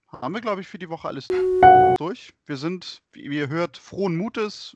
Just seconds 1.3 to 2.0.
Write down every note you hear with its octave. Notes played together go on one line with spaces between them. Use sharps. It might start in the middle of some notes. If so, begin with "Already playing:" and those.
Already playing: F#4
F#5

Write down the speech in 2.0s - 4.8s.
durch. Wir sind, wie ihr hört, frohen Mutes,